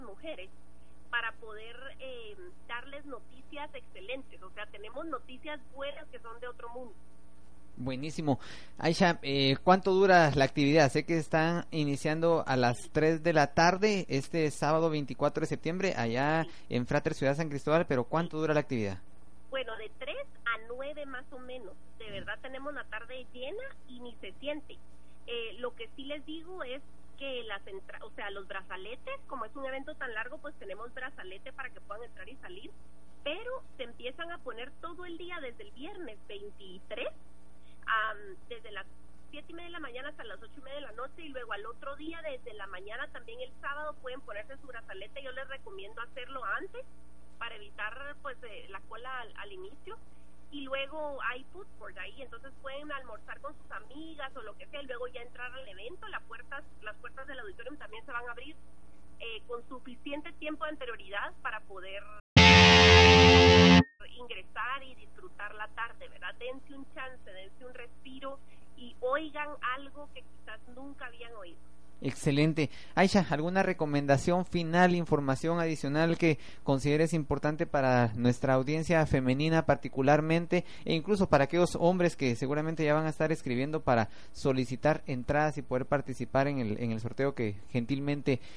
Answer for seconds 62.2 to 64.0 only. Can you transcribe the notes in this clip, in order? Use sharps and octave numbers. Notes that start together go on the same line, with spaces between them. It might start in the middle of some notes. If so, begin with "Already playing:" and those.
C4 A4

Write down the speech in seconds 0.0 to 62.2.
mujeres para poder eh, darles noticias excelentes. O sea, tenemos noticias buenas que son de otro mundo. Buenísimo. Aisha, eh, ¿cuánto dura la actividad? Sé que están iniciando a las 3 de la tarde este sábado 24 de septiembre allá en Frater Ciudad San Cristóbal, pero ¿cuánto dura la actividad? Bueno, de 3 a 9 más o menos. De verdad tenemos la tarde llena y ni se siente. Eh, lo que sí les digo es que las o sea, los brazaletes, como es un evento tan largo, pues tenemos brazalete para que puedan entrar y salir, pero se empiezan a poner todo el día desde el viernes 23 desde las siete y media de la mañana hasta las ocho y media de la noche y luego al otro día desde la mañana también el sábado pueden ponerse su brazalete yo les recomiendo hacerlo antes para evitar pues eh, la cola al, inicio y luego hay food court ahí entonces pueden almorzar con sus amigas o lo que sea y luego ya entrar al evento las puertas las puertas del auditorium también se van a abrir eh, con suficiente tiempo de anterioridad para poder